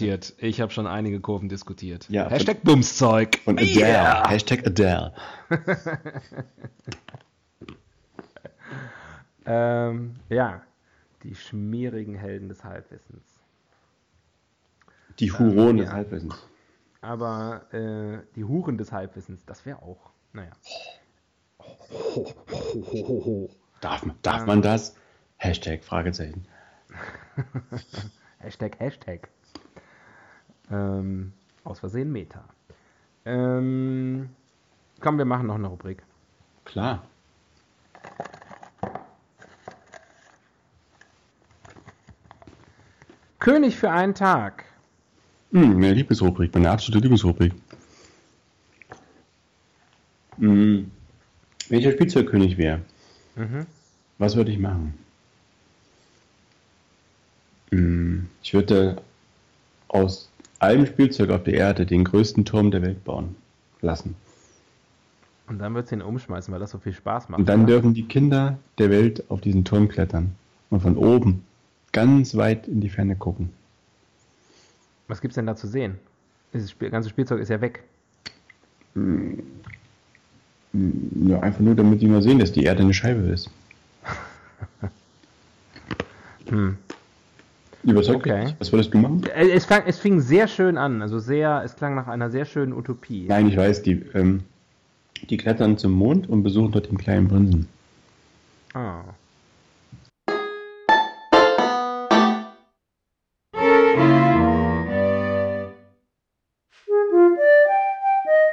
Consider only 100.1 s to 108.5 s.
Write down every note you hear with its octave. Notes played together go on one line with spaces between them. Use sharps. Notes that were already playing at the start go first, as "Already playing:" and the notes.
G#4
A5
G#4 A4 C5 F5 A5
B3
A3 B3 G4
C#4 A4 A#4
C#3 A#3 E4 F4
E2 A#3
G2 B3 D5
G#4
F4
D5
G5
G5
D#5